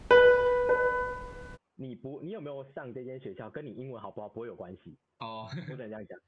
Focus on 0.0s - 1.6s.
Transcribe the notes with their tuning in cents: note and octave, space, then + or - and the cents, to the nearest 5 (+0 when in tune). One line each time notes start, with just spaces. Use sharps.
B4 -5
B4 +15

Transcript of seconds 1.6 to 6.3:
你不，你有没有上这间学校，跟你英文好不好不会有关系。哦，不能这样讲。